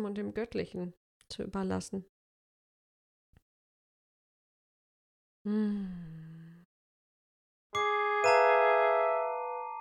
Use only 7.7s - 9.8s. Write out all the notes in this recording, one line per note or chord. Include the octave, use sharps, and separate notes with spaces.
G#4 D6 C7
B4 E5 F5 A5 A#5 D#7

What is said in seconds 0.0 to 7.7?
und dem Göttlichen zu überlassen. Hm.